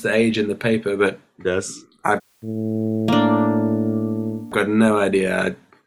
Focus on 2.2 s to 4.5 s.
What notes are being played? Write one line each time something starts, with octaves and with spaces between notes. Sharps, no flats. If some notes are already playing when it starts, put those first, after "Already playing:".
A2
A#3 D4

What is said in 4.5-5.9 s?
got no idea. I